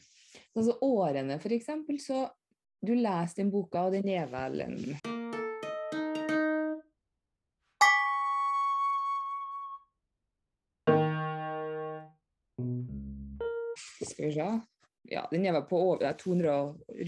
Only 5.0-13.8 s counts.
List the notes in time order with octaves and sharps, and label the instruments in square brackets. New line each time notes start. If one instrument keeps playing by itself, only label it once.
[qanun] A#3
A4
D#5
D#4
A#5
D#4
[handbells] G#5 D6 B6 [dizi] C#6
[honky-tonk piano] D#3
[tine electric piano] B2
C#2
A#4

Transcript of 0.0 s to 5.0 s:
altså årene, eksempel, så du leser den boka, og den er vel en